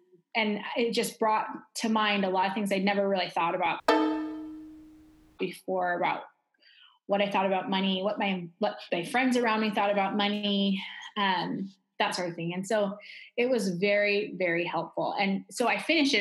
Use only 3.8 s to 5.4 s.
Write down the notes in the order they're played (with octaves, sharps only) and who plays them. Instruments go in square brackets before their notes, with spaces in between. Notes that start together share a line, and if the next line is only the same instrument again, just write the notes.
[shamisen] D#4 A4 E5